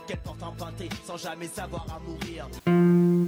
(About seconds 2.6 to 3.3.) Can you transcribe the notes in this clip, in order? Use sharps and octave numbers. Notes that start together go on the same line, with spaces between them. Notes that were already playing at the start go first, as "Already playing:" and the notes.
F3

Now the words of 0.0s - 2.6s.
Quelle porte empruntée sans jamais savoir à mourir?